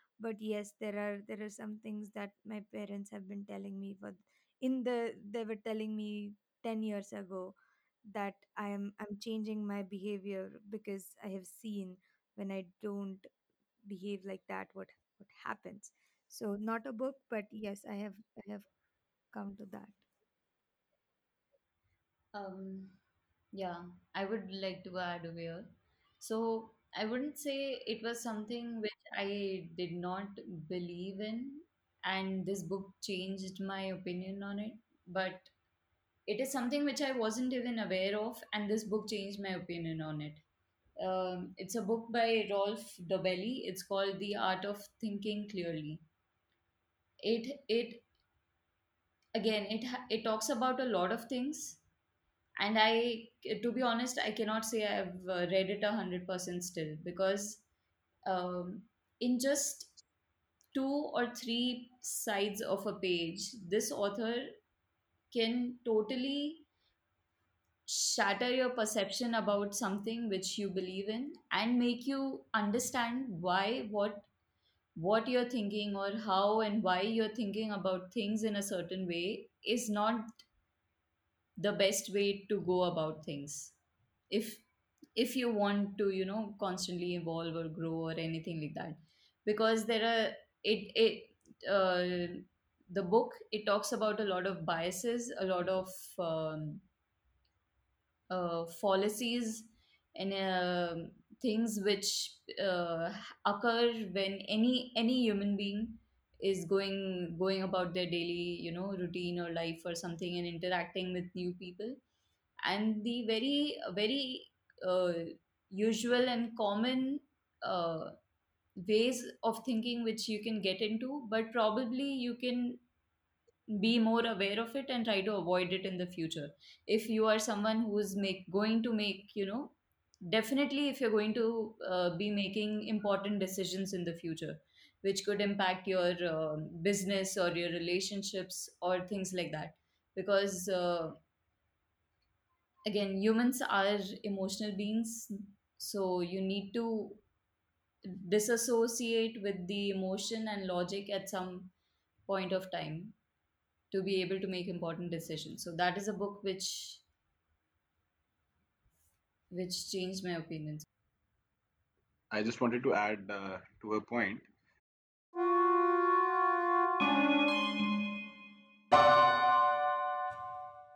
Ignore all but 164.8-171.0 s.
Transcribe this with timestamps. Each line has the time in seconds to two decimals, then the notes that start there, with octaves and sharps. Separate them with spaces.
165.36 F4 F#4
167.00 G#3 C#4 D4
167.48 C6
168.92 D5 F#5 C6 D6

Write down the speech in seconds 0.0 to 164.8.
but yes there are there are some things that my parents have been telling me but in the they were telling me 10 years ago that i am i'm changing my behavior because i have seen when i don't behave like that what what happens. So not a book but yes i have i have come to that Um, yeah, I would like to add over here. So I wouldn't say it was something which I did not believe in, and this book changed my opinion on it. But it is something which I wasn't even aware of, and this book changed my opinion on it. Um, it's a book by Rolf Dobelli. It's called The Art of Thinking Clearly. It it again it it talks about a lot of things and i to be honest i cannot say i've uh, read it a hundred percent still because um, in just two or three sides of a page this author can totally shatter your perception about something which you believe in and make you understand why what what you're thinking or how and why you're thinking about things in a certain way is not the best way to go about things. If if you want to you know constantly evolve or grow or anything like that. Because there are it it uh, the book it talks about a lot of biases a lot of um, uh, fallacies and um things which uh, occur when any any human being is going going about their daily you know routine or life or something and interacting with new people. And the very very uh, usual and common uh, ways of thinking which you can get into but probably you can be more aware of it and try to avoid it in the future. If you are someone who is make going to make you know definitely if you're going to uh, be making important decisions in the future which could impact your um business or your relationships or things like that. Because uh, again humans are emotional beings so you need to disassociate with the emotion and logic at some point of time to be able to make important decisions. So that is a book which which changed my opinions. I just wanted to add uh, to her point